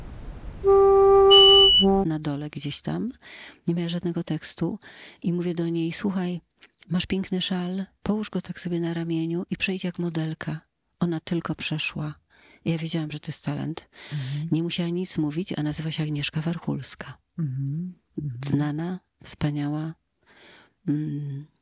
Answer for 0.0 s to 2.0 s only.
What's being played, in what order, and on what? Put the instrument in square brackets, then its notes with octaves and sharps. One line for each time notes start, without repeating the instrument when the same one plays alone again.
[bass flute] G4
[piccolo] F#7
[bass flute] G3